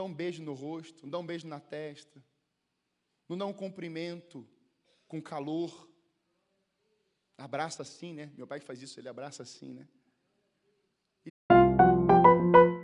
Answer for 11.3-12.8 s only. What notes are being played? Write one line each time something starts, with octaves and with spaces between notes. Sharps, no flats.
C2 F4 F5
F3 F#4 F#5
F3 G4 G5
B4 B5
F3
B4 B5